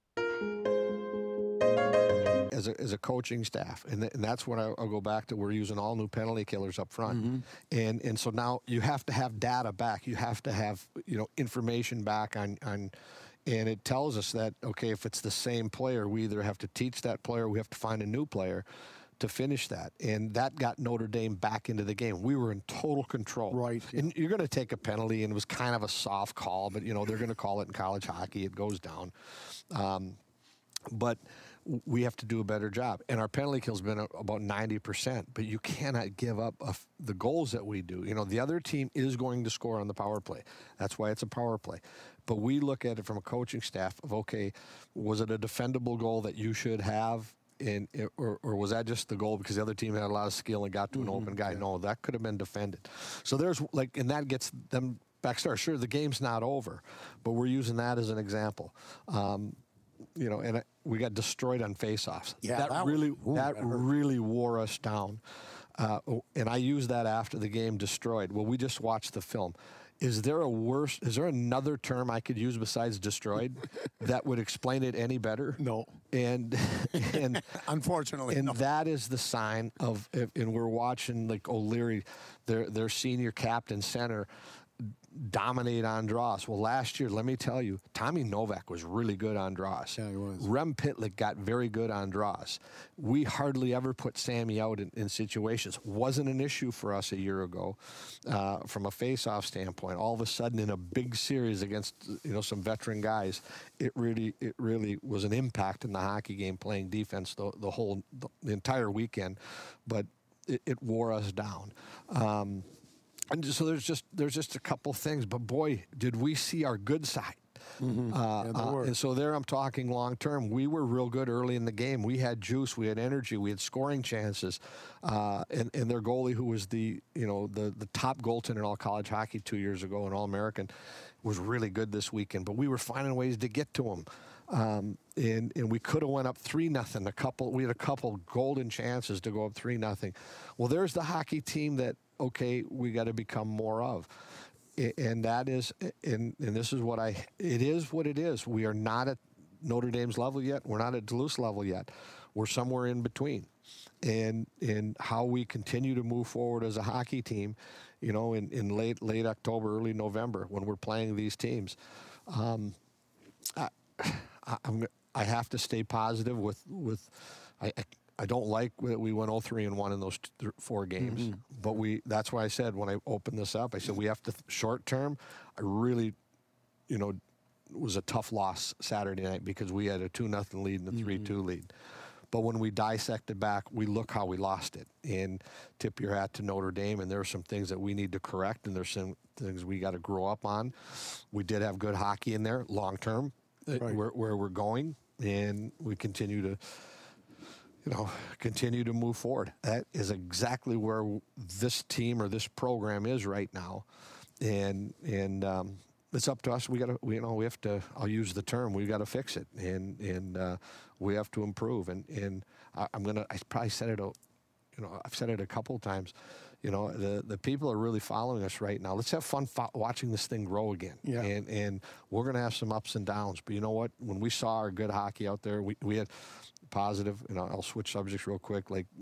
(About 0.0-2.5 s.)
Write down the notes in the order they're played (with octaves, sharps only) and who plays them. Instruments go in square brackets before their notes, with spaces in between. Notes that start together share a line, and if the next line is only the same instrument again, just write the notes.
[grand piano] F4 [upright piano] A#4
[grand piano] G#3
[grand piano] G#3 [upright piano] C5
[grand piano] G#3
G#3
G#3
[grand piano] A#2 [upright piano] C5 D#5
[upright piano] C#5 F5
[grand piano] G#3
[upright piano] C5 D#5
[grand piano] G2 [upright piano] C5
[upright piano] C5 D#5
[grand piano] C4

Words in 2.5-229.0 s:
as a, as a coaching staff, and, th- and that's when I, will go back to we're using all new penalty killers up front, mm-hmm. and and so now you have to have data back, you have to have you know information back on on. And it tells us that okay, if it's the same player, we either have to teach that player, we have to find a new player to finish that. And that got Notre Dame back into the game. We were in total control. Right. Yeah. And you're going to take a penalty, and it was kind of a soft call, but, you know, they're going to call it in college hockey. It goes down. Um, but we have to do a better job. And our penalty kill's been about 90%, but you cannot give up the goals that we do. You know, the other team is going to score on the power play. That's why it's a power play. But we look at it from a coaching staff of, okay, was it a defendable goal that you should have? And or, or was that just the goal because the other team had a lot of skill and got to an mm-hmm. open guy? Yeah. No, that could have been defended. So there's like, and that gets them back start. Sure, the game's not over, but we're using that as an example. Um, you know, and we got destroyed on faceoffs. Yeah, that, that really was, ooh, that, that really wore us down. Uh, and I used that after the game destroyed. Well, we just watched the film. Is there a worse? Is there another term I could use besides destroyed that would explain it any better? No. And and unfortunately, and no. that is the sign of. And we're watching like O'Leary, their their senior captain center dominate Andros. Well, last year, let me tell you, Tommy Novak was really good on draws. Yeah, he was. Rem Pitlick got very good on draws. We hardly ever put Sammy out in, in situations. Wasn't an issue for us a year ago uh, from a face-off standpoint. All of a sudden, in a big series against you know some veteran guys, it really it really was an impact in the hockey game playing defense the, the whole the, the entire weekend, but it, it wore us down. Um, and so there's just there's just a couple things, but boy, did we see our good side. Mm-hmm. Uh, yeah, uh, and so there, I'm talking long term. We were real good early in the game. We had juice, we had energy, we had scoring chances, uh, and, and their goalie, who was the you know the the top goaltender in all college hockey two years ago, and All American, was really good this weekend. But we were finding ways to get to him. Um, and and we could have went up three nothing. A couple, we had a couple golden chances to go up three nothing. Well, there's the hockey team that okay, we got to become more of. And that is, and, and this is what I, it is what it is. We are not at Notre Dame's level yet. We're not at Duluth's level yet. We're somewhere in between. And and how we continue to move forward as a hockey team, you know, in, in late late October, early November, when we're playing these teams, um, I, I, I have to stay positive with with I don't like that we went 0-3 and 1 in those th- four games, mm-hmm. but we that's why I said when I opened this up, I said we have to short term. I really, you know, was a tough loss Saturday night because we had a two nothing lead and a three two mm-hmm. lead. But when we dissect it back, we look how we lost it. And tip your hat to Notre Dame. And there are some things that we need to correct, and there's some things we got to grow up on. We did have good hockey in there long term, uh, right. where, where we're going, and we continue to you know, continue to move forward. That is exactly where this team or this program is right now, and and um, it's up to us. We got to, you know, we have to. I'll use the term. We got to fix it, and and uh, we have to improve. And and I, am gonna. I probably said it. You know, I've said it a couple times. You know, the the people are really following us right now. Let's have fun fo- watching this thing grow again. Yeah. And and we're gonna have some ups and downs. But you know what? When we saw our good hockey out there, we we had positive. You know, I'll switch subjects real quick, like